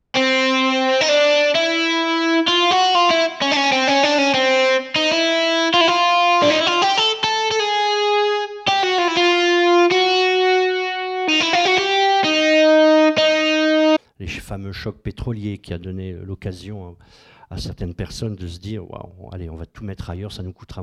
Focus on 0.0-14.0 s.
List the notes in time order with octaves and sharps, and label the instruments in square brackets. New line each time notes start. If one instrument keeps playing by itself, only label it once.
[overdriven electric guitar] C4
D#4
D4
E4
F4
F#4
F4
E4
C#4
D4
C#4
C4
C#4
D4
C#4
C4
D#4
E4
F4
E4
F4
D4
D#4
E4
F4
G4
A4
A4
A4
G#4
G4
F#4
F4
E4
F4
F#4
D#4
E4
F4
F#4
G4
D#4
D#4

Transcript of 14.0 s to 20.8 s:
Les fameux chocs pétroliers qui a donné l'occasion à certaines personnes de se dire allez, on va tout mettre ailleurs, ça nous coûtera